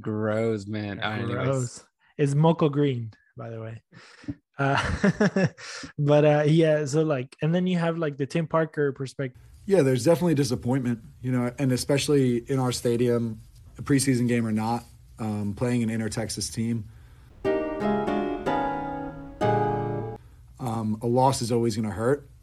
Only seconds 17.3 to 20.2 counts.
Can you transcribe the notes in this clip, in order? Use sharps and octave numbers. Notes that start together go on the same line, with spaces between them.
A#3 D4 D#4 G4
C#3 G#3 F4 E5
G#3 D4 F4 F#4
D#3 B3 C#4 B4 F5 A5
A#2 D3 G3 G#4 D#5 F#5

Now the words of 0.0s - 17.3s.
Gross man. Gross. It's mocha green by the way uh, but uh, yeah, so like, and then you have like the Tim Parker perspective. Yeah, there's definitely disappointment, you know, and especially in our stadium, a preseason game or not, um, playing an inner Texas team,